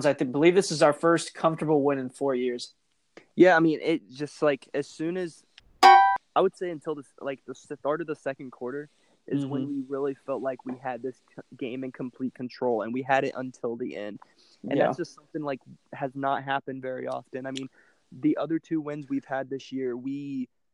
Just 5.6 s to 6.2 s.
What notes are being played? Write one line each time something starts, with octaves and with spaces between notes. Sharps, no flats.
F#4 G5 B5